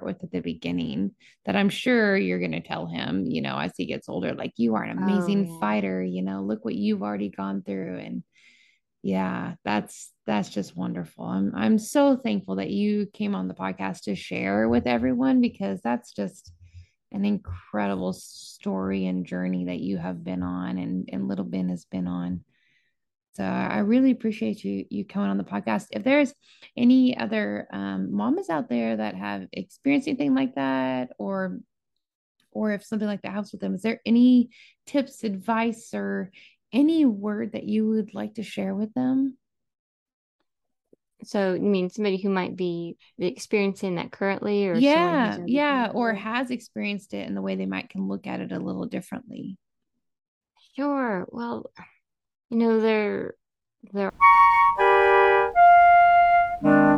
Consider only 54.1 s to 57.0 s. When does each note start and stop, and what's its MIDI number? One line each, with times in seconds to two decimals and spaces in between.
54.21 54.70 82
54.21 54.70 85
54.78 55.45 67
54.78 55.45 70
54.78 55.45 74
54.78 55.45 79
54.78 55.45 80
54.78 55.45 83
55.56 56.54 77
56.62 56.95 51
56.62 56.95 56
56.62 56.95 60
56.62 56.95 62